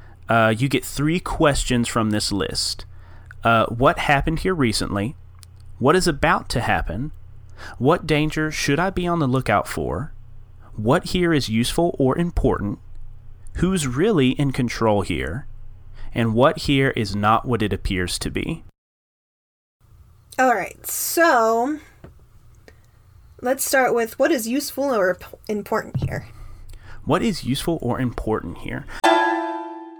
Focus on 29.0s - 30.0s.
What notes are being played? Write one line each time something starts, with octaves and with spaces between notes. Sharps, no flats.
E4 F4 G5 A5